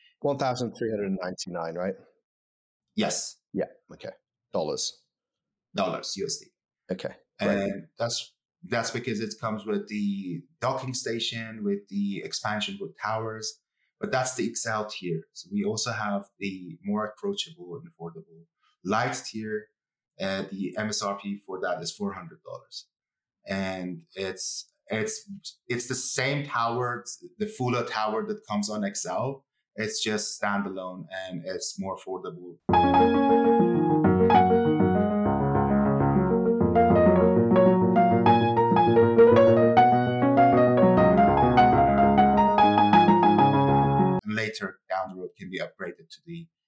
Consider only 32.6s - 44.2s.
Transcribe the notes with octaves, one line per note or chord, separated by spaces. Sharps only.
F2 G#5
C#4
G#5
A#3
C#4
A#3
A#3
F3
D#3
D#3
F#2
A#3
G#5
F#2 F#5
A#3
D#3
F#2
G#3
G#3
C#2
C#3
C#2
G#3
C#3
C#2
F#3
A#3
A#3
F2
A#3 F5
F2
D#5
F#3
A#3 C#5
A#2
F#3
C#5
F#3
A#2
F#3 F5
A#2
A#2 G#5
A#2
A#3 A#5
F3
G#5
A#2
A#4
A#2
A#3 A#4
B4
A#2 C#5
A#2
A#3 D#5
B2 F#5
B2
B2
C#4
B2 F5
B2 D#5
B2
F#3 C#5
C#2 D#5
G#3
F5
C#2
G#5
B2
G#3 F#5
C#2
F5
G#3
C#2 F5
G#3 F#5
G#3 A#5
G#3
G#2 G#5
G#2 G#5
F3 G#5
F3 A#5
G#2 G#5
C#3 G#5
C#3
C#2
C#3
F#3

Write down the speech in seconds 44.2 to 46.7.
And later down the road can be upgraded to the